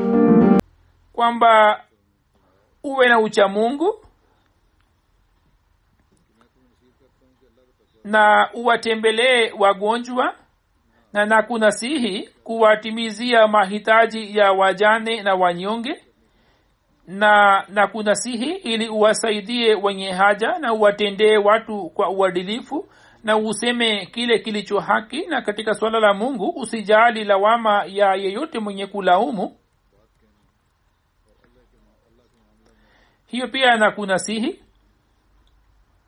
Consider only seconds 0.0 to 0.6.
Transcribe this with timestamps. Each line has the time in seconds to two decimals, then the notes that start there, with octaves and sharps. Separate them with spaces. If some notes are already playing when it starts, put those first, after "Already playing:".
Already playing: G3 A#3
0.13 A#3 D4
0.27 F3 A3
0.41 G3 A#3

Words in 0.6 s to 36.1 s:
kwamba uwe na ucha mungu na uwatembelee wagonjwa na nakunasihi kuwatimizia mahitaji ya wajane na wanyonge na na kunasihi ili uwasaidie wenye haja na uwatendee watu kwa uadilifu na useme kile kilicho haki. Na katika swala la mungu usijali lawama ya yeyote mwenye kulaumu. Hiyo pia na